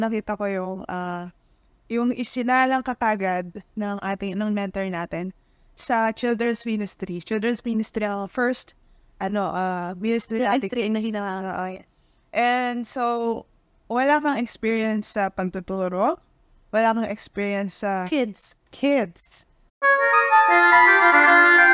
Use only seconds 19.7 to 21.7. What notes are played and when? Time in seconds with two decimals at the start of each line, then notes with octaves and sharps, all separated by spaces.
19.83 C#5
20.00 A#4
20.13 D#6
20.31 A5
20.51 F4
20.72 B5
20.87 G4
21.01 F4
21.13 D4
21.26 F4
21.58 G5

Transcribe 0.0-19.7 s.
nakita ko yung uh, yung isinalang kakagad ng ating ng mentor natin sa children's ministry. Children's ministry ang first ano uh, ministry ministry na hinawa. Oh, yes. And so wala kang experience sa pagtuturo, wala kang experience sa kids, kids,